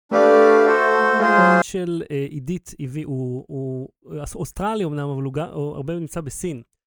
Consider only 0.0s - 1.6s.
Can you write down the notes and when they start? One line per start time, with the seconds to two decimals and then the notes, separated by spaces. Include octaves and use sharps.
0.11 A3 D4 G4 B4 D5 F5
0.66 F#4 A4 C5
1.19 G#3 F4 G#4 C5
1.38 F#3